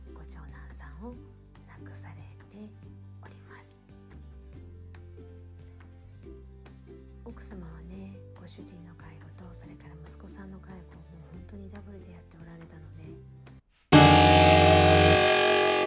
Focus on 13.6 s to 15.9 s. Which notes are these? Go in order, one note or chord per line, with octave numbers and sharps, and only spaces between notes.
F2 D3 D#3 F#4 G#4 D#5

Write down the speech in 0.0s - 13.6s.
ご長男さんを亡くされております。奥様はねご主人の介護とそれから息子さんの介護をもう本当にダブルでやっておられたので